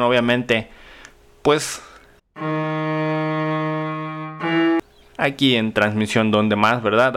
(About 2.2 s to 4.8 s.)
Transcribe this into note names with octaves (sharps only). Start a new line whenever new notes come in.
D#3
E3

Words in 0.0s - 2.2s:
obviamente pues